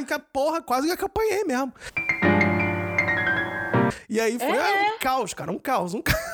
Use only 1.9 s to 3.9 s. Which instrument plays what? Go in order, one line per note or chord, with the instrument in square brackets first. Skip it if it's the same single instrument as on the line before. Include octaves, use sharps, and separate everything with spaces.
[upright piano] D7
C7
G2 F3 G#3 D4 A#6
C7
D7
C7
A#6
G#6
G6
G#6
C3 G3 A#3